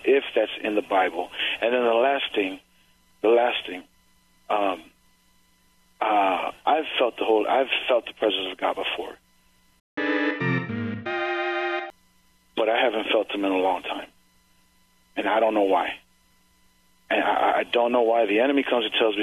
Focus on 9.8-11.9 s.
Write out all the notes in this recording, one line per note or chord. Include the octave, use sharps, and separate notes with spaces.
D4 D#4 G#4 A4 B4
C3 F3 A4 A#5 D6
G#2 A#3
F4 D#5 G5